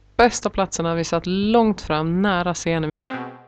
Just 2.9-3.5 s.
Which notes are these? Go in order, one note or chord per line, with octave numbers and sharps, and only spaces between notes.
B2 G#3 C4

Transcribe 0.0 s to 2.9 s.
bästa platserna. Vi satt långt fram, nära scenen.